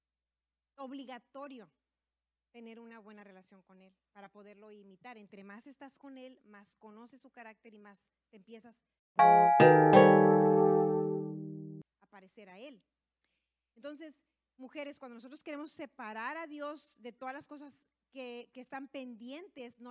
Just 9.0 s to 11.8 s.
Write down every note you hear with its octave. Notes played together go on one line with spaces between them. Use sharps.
F3 G#3 F5 G#5 C#6
D#3 F#4 G4 A4 B4
G3 A#4 C5 C#5 G5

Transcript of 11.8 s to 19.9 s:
a parecer a Él. Entonces, mujeres, cuando nosotros queremos separar a Dios de todas las cosas que, están pendientes, no